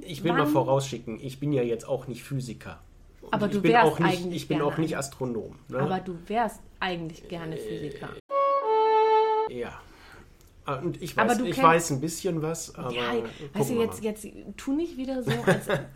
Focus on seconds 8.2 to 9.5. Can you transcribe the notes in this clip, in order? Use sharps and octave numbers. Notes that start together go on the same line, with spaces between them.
C#5
A4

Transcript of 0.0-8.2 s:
ich, ich will wann? mal vorausschicken, ich bin ja jetzt auch nicht Physiker. Und Aber ich du bin wärst auch nicht, eigentlich Ich bin gerne auch nicht Astronom. Ne? Aber du wärst eigentlich gerne Physiker.